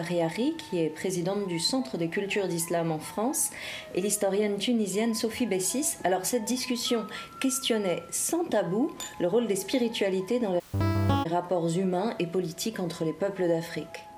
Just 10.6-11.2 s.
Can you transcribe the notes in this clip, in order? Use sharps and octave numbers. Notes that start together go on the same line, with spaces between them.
G2
E4
G2
C#4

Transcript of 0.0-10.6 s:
Riari, qui est présidente du Centre des cultures d'islam en France, et l'historienne tunisienne Sophie Bessis. Alors cette discussion questionnait sans tabou le rôle des spiritualités dans les